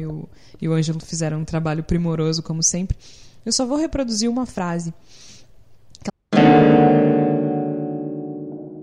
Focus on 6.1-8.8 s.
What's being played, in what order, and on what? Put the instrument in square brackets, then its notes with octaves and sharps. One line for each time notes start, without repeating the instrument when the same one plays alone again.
[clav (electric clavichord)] G#2 D3 [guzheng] D#3 F#3 [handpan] G#3 A#3 C4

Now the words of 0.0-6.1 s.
o, e o Ângelo fizeram um trabalho primoroso, como sempre. Eu só vou reproduzir uma frase. Que